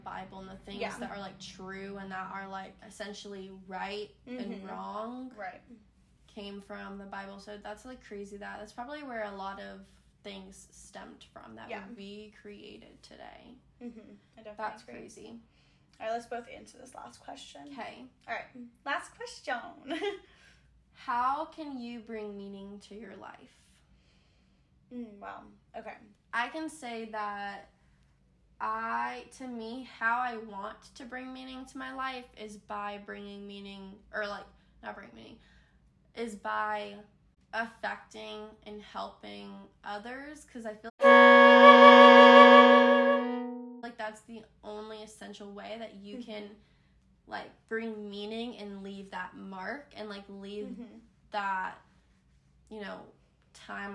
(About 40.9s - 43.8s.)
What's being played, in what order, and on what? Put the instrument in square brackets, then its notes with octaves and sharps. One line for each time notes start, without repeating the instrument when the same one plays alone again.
[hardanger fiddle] B3 A#4 [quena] C#5